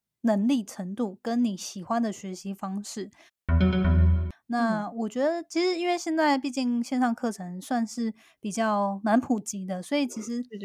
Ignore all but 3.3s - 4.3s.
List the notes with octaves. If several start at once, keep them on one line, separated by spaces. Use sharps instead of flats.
E2
F#3
F#3
E2